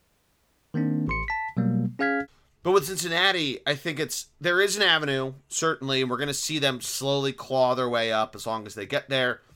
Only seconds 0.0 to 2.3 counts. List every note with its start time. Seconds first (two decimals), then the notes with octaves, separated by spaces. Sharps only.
0.74 D#3 A#3 C4 D4
1.08 A1 C6 C#7
1.28 A5 B6
1.57 B2 F#3 G3 A#3
1.99 C#4 G#4 F5 F6 G#6 B6